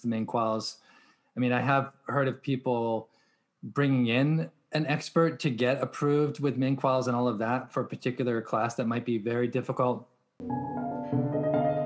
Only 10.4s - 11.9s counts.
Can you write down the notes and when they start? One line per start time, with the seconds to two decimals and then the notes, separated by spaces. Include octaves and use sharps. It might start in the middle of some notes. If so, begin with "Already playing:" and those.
Already playing: F#2 B3
10.50 D3 G#5
10.64 G#5
10.70 B3
10.77 F5
10.91 D4
11.12 D3
11.32 D3 D#5
11.43 D#5
11.53 D3 F5
11.65 D#5